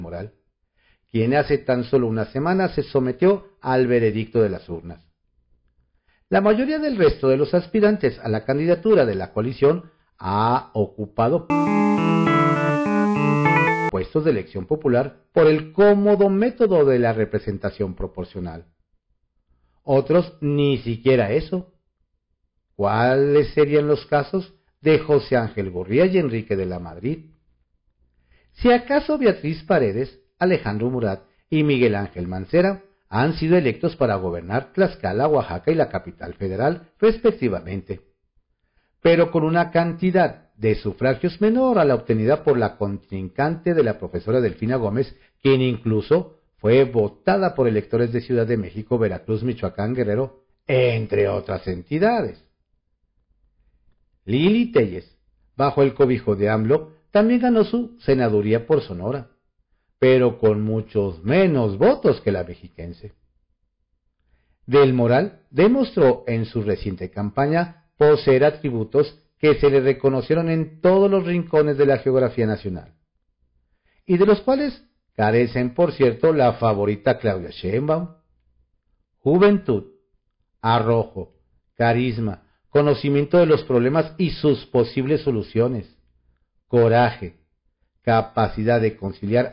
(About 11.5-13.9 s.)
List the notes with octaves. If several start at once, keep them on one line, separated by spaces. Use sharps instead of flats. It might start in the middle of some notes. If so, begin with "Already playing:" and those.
Already playing: E3 D4
G#3
E3
D3 E4
D4
G#3
D3
E3 A4
B4
A4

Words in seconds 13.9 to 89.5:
puestos de elección popular por el cómodo método de la representación proporcional. Otros ni siquiera eso. ¿Cuáles serían los casos de José Ángel Gorría y Enrique de la Madrid? Si acaso Beatriz Paredes, Alejandro Murat y Miguel Ángel Mancera han sido electos para gobernar Tlaxcala, Oaxaca y la capital federal, respectivamente pero con una cantidad de sufragios menor a la obtenida por la contrincante de la profesora Delfina Gómez, quien incluso fue votada por electores de Ciudad de México, Veracruz, Michoacán, Guerrero, entre otras entidades. Lili Telles, bajo el cobijo de AMLO, también ganó su senaduría por Sonora, pero con muchos menos votos que la mexiquense. Del Moral demostró en su reciente campaña poseer atributos que se le reconocieron en todos los rincones de la geografía nacional, y de los cuales carecen, por cierto, la favorita Claudia Sheinbaum. Juventud, arrojo, carisma, conocimiento de los problemas y sus posibles soluciones, coraje, capacidad de conciliar